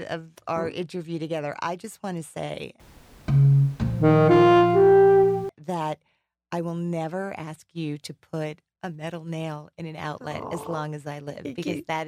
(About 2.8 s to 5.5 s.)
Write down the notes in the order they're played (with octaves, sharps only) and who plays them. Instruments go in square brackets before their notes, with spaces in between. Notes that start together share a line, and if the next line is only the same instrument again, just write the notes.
[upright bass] C#3
A#2 F3
[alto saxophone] D#3
F4
G4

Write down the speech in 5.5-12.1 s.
that I will never ask you to put a metal nail in an outlet as long as I live thank because you. that